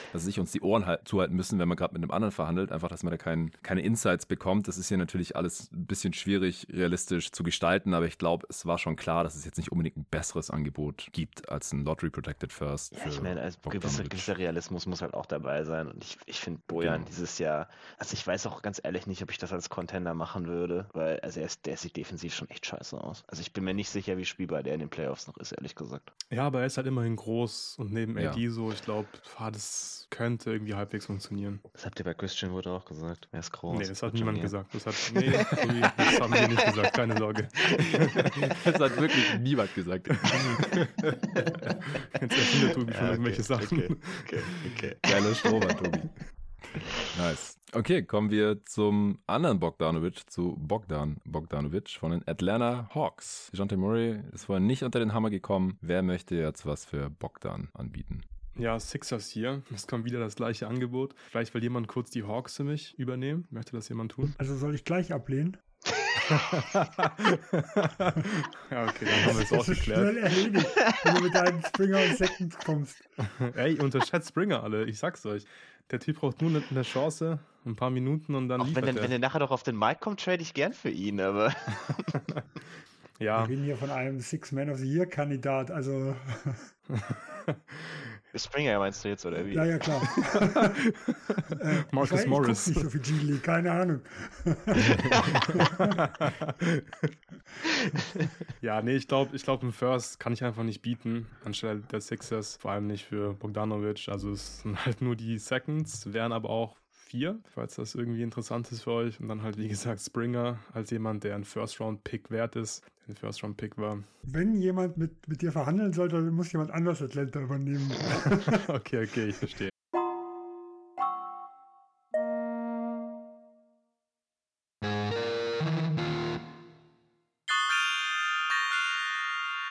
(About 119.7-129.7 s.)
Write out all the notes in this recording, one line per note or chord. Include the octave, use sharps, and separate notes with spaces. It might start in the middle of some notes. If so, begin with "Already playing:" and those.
F4 D#5 F#5 A#5 C6 D#6
F#5 G5 C#6 E6
A#3 D#5
G#2 G#4
A#4 D5
D#3 E3
D#2 F4
C#6 D#6 F#6 A6 C7 G7
F6 G6 A6 D7 D#7 F7
C#6 G6 A6 A#6
F6 F#6 C7 F7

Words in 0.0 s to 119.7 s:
dass sich uns die Ohren halt, zuhalten müssen, wenn man gerade mit einem anderen verhandelt, einfach, dass man da kein, keine Insights bekommt. Das ist hier natürlich alles ein bisschen schwierig realistisch zu gestalten, aber ich glaube, es war schon klar, klar, dass es jetzt nicht unbedingt ein besseres Angebot gibt als ein Lottery Protected First. Ja, ich meine, als gewisser, gewisser Realismus muss halt auch dabei sein. Und ich, ich finde Bojan genau. dieses Jahr, also ich weiß auch ganz ehrlich nicht, ob ich das als Contender machen würde, weil also er ist, der sieht defensiv schon echt scheiße aus. Also ich bin mir nicht sicher, wie spielbar der in den Playoffs noch ist, ehrlich gesagt. Ja, aber er ist halt immerhin groß und neben ja. AD so, ich glaube, das könnte irgendwie halbwegs funktionieren. Das habt ihr bei Christian Wood auch gesagt. Er ist groß. Nee, das hat niemand gesagt. Das hat, nee, das haben wir nicht gesagt, keine Sorge. das hat wirklich niemand gesagt. Jetzt erfindet Tobi schon ja, okay, irgendwelche Sachen. Okay, okay, okay. Geiler Stromer, Tobi. Nice. Okay, kommen wir zum anderen Bogdanovic, zu Bogdan Bogdanovic von den Atlanta Hawks. Jante Murray ist vorher nicht unter den Hammer gekommen. Wer möchte jetzt was für Bogdan anbieten? Ja, Sixers hier. Es kommt wieder das gleiche Angebot. Vielleicht will jemand kurz die Hawks für mich übernehmen. Möchte das jemand tun? Also soll ich gleich ablehnen? Ja, okay, dann haben wir es auch geklärt. Schnell erledigt, wenn du mit deinem Springer und Second kommst. Ey, unterschätzt Springer alle, ich sag's euch. Der Typ braucht nur eine Chance, ein paar Minuten und dann Auch wenn, er. wenn er nachher doch auf den Mike kommt, trade ich gern für ihn, aber... ja. Wir reden hier von einem Six-Man of the Year-Kandidat, also... Springer meinst du jetzt, oder wie? Ja, ja, klar. äh, Marcus ich Morris. Ich nicht so viel G-League, keine Ahnung. ja, nee, ich glaube, ich glaub, im First kann ich einfach nicht bieten, anstelle der Sixers, vor allem nicht für Bogdanovic. Also es sind halt nur die Seconds, wären aber auch vier, falls das irgendwie interessant ist für euch. Und dann halt, wie gesagt, Springer als jemand, der ein First-Round-Pick wert ist, ein First-Round-Pick war. Wenn jemand mit, mit dir verhandeln sollte, dann muss jemand anders Atlanta übernehmen. okay, okay, ich verstehe.